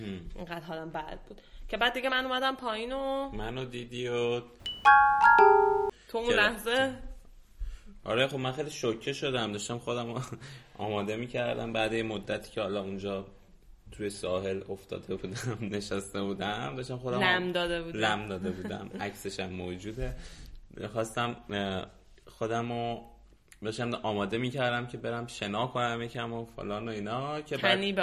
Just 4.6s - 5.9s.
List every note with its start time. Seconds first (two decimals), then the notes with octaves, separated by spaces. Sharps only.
4.66 F#7
4.85 G#5 C#6 F6 G6 G#6
5.21 A5 A#5 F6 G#6
5.39 G4 G#4 G5 A5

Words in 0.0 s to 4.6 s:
اینقدر حالم بد بود. که بعد دیگه من اومدم پایین و منو دیدی و